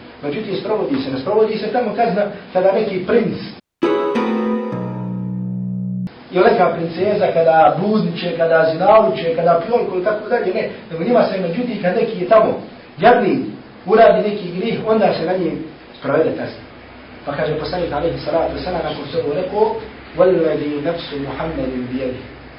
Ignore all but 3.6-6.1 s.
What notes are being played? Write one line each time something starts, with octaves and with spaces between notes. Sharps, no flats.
E4 G#4 B4 C#5
A3 B3 C4 F#4 A#4 B4
B1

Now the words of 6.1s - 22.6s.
i neka princeza, kada bludniče, kada zinaluče, kada pjolko i tako dalje, ne. Nego njima se, međutim, kad neki je tamo jadni, uradi neki grih, onda se na njih sprovede kazna. Pa kaže poslanik alaihi salatu sana nakon se ovo rekao, وَالَّذِي نَفْسُ مُحَمَّدٍ بِيَدِهِ